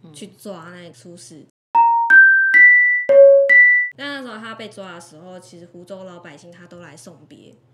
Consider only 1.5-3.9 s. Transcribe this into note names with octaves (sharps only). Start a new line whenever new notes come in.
A#5
G6
B6
C#5
B6